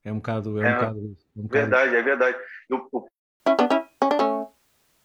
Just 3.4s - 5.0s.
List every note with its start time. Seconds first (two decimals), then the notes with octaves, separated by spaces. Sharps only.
3.46 C#4 E4
3.59 B3 D4
3.70 C#4 E4
4.02 C#4
4.11 D4
4.19 A3 C#4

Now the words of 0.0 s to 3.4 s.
É um bocado. É, um é bocado, é um verdade, é verdade. o,